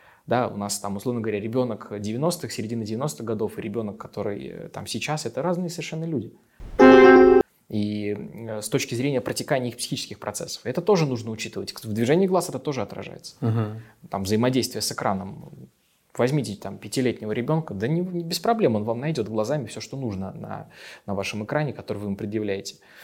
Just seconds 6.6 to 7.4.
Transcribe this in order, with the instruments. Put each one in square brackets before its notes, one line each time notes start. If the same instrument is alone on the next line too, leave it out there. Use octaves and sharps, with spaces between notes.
[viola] C4 [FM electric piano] F#4 G#4
[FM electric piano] G4
F#4
F#4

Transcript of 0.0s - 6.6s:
Да, у нас там, условно говоря, ребенок 90-х, середины 90-х годов и ребенок, который э, там сейчас, это разные совершенно люди.